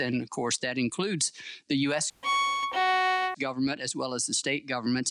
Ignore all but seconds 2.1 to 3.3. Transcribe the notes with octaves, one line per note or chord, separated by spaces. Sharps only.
C#6
F#4